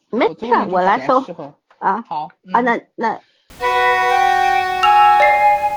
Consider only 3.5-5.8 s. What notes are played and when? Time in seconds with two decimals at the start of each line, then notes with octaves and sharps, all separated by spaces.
3.61 F#4 B4
4.09 G5
4.83 G#5 E6 F7
5.20 D5 C7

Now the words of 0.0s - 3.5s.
没事，我来收。啊，好啊，那那